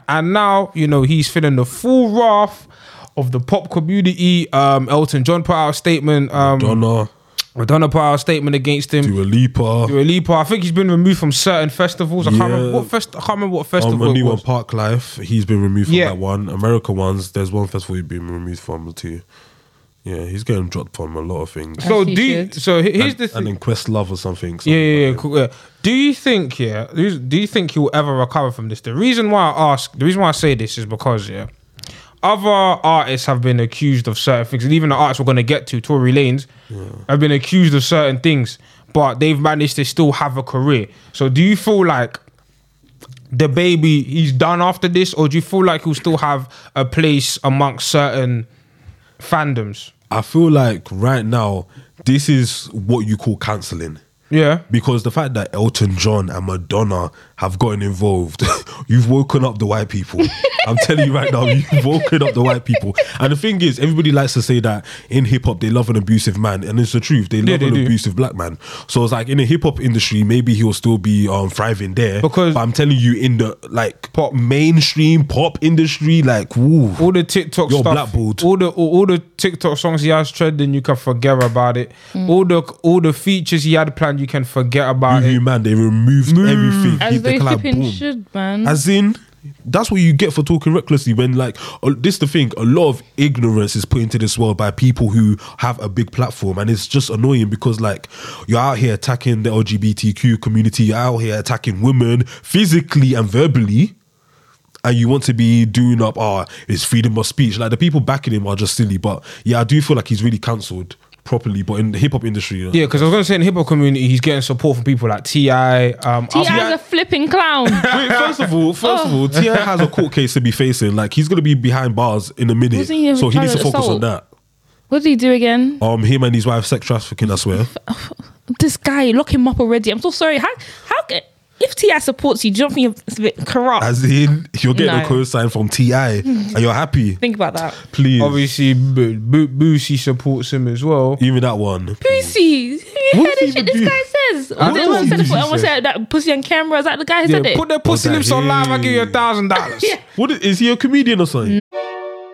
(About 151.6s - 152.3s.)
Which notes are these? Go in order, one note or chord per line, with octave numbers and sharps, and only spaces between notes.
F#4 A#4 D5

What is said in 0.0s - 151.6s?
And now you know he's feeling the full wrath of the pop community. Um, Elton John put out a statement. Um, Donna, Madonna put out a statement against him. Dua Lipa, Dua Lipa. I think he's been removed from certain festivals. I can't Yeah. remember what fest. I can't remember what festival. um, a new one. Parklife. He's been removed from Yeah. that one. America ones, there's one festival he's been removed from too. Yeah, he's getting dropped from a lot of things. So As he do you, should. so he- here's and, the thing. and then Questlove or something. Yeah, something yeah, yeah, like cool, yeah. Do you think, yeah, do you- do you think he'll ever recover from this? The reason why I ask, the reason why I say this is because, yeah, other artists have been accused of certain things, and even the artists we're going to get to, Tory Lanez, have been accused of certain things, but they've managed to still have a career. So do you feel like DaBaby he's done after this, or do you feel like he'll still have a place amongst certain fandoms? I feel like right now, this is what you call cancelling. Yeah. Because the fact that Elton John and Madonna have gotten involved, you've woken up the white people. I'm telling you right now, you've woken up the white people. And the thing is, everybody likes to say that in hip hop they love an abusive man, and it's the truth. They love they an do. abusive black man. So it's like in the hip hop industry, maybe he'll still be um, thriving there. Because- but I'm telling you, in the like pop mainstream pop industry, like woo, all the TikTok You're stuff, blackballed. all the all, all the TikTok songs he has trending, you can forget about it. All the all the features he had planned, you can forget about Movie it. man, they removed everything. As they can, like, flipping boom. should, man. As in, that's what you get for talking recklessly. When like uh, this, the thing, a lot of ignorance is put into this world by people who have a big platform, and it's just annoying because like you're out here attacking the LGBTQ community, you're out here attacking women physically and verbally. And you want to be doing up, ah, it's freedom of speech. Like the people backing him are just silly. But yeah, I do feel like he's really cancelled properly. But in the hip hop industry, you know, Yeah, because I was gonna say in the hip hop community, he's getting support from people like Ti. Um, T.I.'s Afro- a flipping clown. Wait, first of all, first of all, T.I. has a court case to be facing. Like he's gonna be behind bars in a minute, Wasn't he so he needs to child focus on that. what did he do again? Um, him and his wife sex trafficking. I swear. This guy, lock him up already. I'm so sorry. How how can if T.I. supports you, do you don't think it's a bit corrupt? As in, you're getting a No. co-sign from T.I., and hmm. you're happy. think about that. Please, obviously, Bo- Bo- Boosie supports him as well. even that one. Pussy. You What heard does the he shit this do? guy says. I Was it don't one know said what I he want to say that pussy on camera. Is that the guy who Yeah, said it? put their pussy that lips on live. I give you a him? thousand dollars. Yeah. What is, is he a comedian or something?